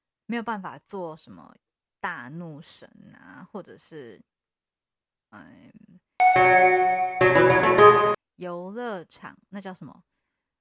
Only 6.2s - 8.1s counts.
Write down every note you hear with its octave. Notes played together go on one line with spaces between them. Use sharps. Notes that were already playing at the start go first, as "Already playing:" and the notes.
Already playing: F#5
F#3
F#3
E3
F#3
A3
G#3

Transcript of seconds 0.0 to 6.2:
没有办法做什么大怒神啊，或者是。嗯，